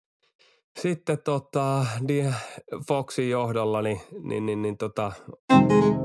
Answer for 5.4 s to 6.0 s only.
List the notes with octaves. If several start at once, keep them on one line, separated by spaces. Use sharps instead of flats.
F2 C3 D#3 C4
G#3
G#3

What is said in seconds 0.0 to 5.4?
sitten tota, Foxin johdolla niin, niin, niin, niin tota,